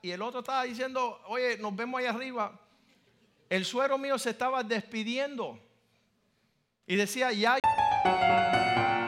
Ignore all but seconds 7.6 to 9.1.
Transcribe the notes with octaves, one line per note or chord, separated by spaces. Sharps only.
A5
G#5
G5
F#3 F#5
F5
F#3
F#5
A#2 F#5
A#2 G5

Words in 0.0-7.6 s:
y el otro estaba diciendo, oye, nos vemos ahí arriba. El suegro mío se estaba despidiendo. Y decía, ya